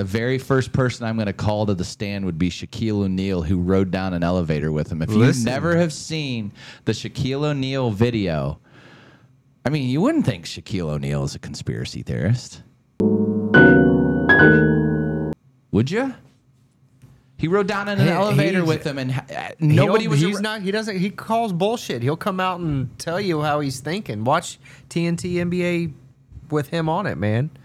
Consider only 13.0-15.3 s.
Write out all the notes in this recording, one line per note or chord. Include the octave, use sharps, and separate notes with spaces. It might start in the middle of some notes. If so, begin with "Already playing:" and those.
Already playing: G#2 F#3 A3
D#2 C#3 F#3 B3 F#6
G#6
D#2 D#3 A3 F#6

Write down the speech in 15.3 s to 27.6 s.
would you? He rode down in an He- elevator with him, and ha- nobody was. He's ar- not. He doesn't. He calls bullshit. He'll come out and tell you how he's thinking. Watch TNT NBA with him on it, man.